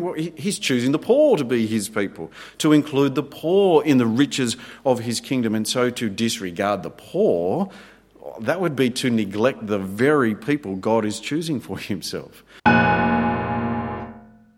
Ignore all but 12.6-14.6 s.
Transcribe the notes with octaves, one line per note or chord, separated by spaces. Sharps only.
F1 A#2 G#5 F#6